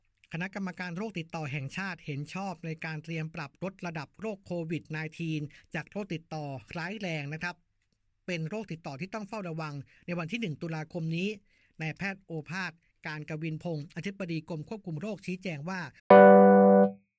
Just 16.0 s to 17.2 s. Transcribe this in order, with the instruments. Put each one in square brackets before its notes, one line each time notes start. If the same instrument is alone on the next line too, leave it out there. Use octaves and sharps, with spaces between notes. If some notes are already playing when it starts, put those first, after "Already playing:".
[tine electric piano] G3 B4 D5 F#5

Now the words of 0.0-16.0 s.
คณะกรรมการโรคติดต่อแห่งชาติเห็นชอบในการเตรียมปรับลดระดับโรคโควิด -19 จากโรคติดต่อ ร้ายแรงนะครับเป็นโรคติดต่อที่ต้องเฝ้าระวัง ในวันที่ 1 ตุลาคมนี้ นายแพทย์โอภาสการกวินพงศ์อธิบดีกรมควบคุมโรคชี้แจงว่า